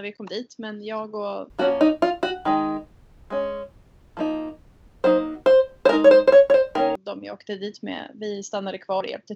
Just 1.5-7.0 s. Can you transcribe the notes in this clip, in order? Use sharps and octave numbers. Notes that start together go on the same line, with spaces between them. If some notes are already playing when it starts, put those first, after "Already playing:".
F3 A#3 C#4 F#4
D#4
F4
F#4
D#3 G#3 D#4
G#3 C#4
F3 A#3 D#4
F#3 A#3 D#4 C5
C5
C5
G#3 D#4 A#4
C#5
C5
C5
C#5
C#5
C5
D#3 A#3 C#4 A#4